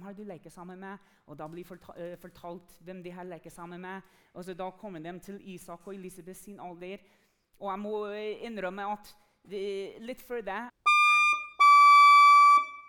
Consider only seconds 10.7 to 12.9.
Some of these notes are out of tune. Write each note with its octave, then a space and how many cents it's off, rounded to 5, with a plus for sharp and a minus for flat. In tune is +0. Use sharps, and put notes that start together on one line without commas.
D6 +40
D6 -25